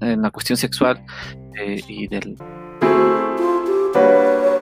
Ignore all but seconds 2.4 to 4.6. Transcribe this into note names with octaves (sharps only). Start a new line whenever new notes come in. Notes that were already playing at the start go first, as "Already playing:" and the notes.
Already playing: D3 F3
A3 C4 E4 F#4 G#4
F4
G4
G3 A#3 D4 F#4 B4 C#5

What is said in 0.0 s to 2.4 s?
en la cuestión sexual eh, y, del,